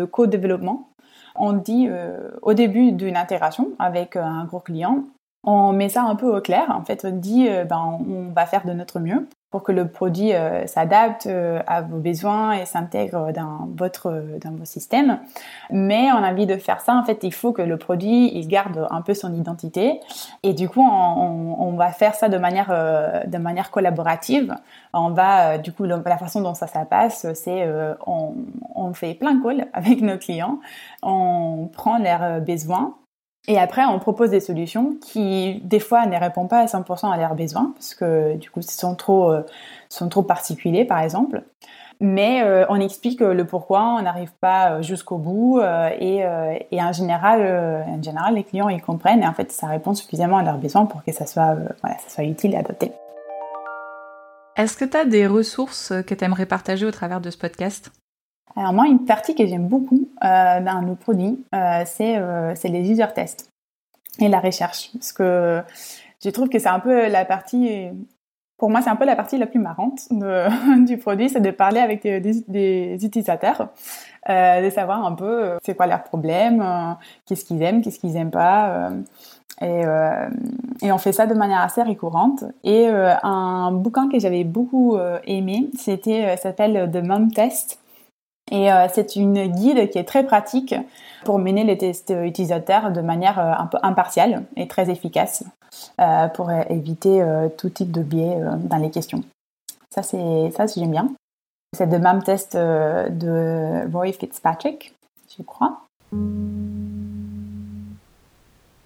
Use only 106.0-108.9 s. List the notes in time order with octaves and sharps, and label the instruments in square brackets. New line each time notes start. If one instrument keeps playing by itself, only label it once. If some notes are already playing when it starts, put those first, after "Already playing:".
[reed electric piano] F#2 G#3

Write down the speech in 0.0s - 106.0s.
co-développement. On dit au début d'une intégration avec un gros client, on met ça un peu au clair. En fait, on dit, ben, on va faire de notre mieux pour que le produit euh, s'adapte euh, à vos besoins et s'intègre dans votre dans vos systèmes. Mais on a envie de faire ça, en fait, il faut que le produit il garde un peu son identité. Et du coup, on, on va faire ça de manière euh, de manière collaborative. On va du coup la façon dont ça ça passe, c'est on, on fait plein de calls avec nos clients, on prend leurs besoins et après, on propose des solutions qui, des fois, ne répondent pas à 100% à leurs besoins, parce que du coup, sont trop, euh, sont trop particuliers, par exemple. Mais euh, on explique le pourquoi, on n'arrive pas euh, jusqu'au bout, et, en général, en général, les clients ils comprennent, et en fait, ça répond suffisamment à leurs besoins pour que ça soit, voilà, ça soit utile et adapté. Est-ce que tu as des ressources que tu aimerais partager au travers de ce podcast? Alors moi, une partie que j'aime beaucoup euh, dans nos produits, euh, euh, c'est les user tests et la recherche. Parce que je trouve que c'est un peu la partie, pour moi, c'est un peu la partie la plus marrante du produit, c'est de parler avec des, utilisateurs. de savoir un peu c'est quoi leurs problèmes, qu'est-ce qu'ils aiment, qu'est-ce qu'ils aiment pas. Et, et, on fait ça de manière assez récurrente. Et un bouquin que j'avais beaucoup aimé, c'était s'appelle The Mom Test. Et c'est une guide qui est très pratique pour mener les tests utilisateurs de manière un peu impartiale et très efficace. Euh, pour éviter euh, tout type de biais euh, dans les questions. Ça, c'est ça, j'aime bien. C'est le même test de Roy Fitzpatrick, je crois.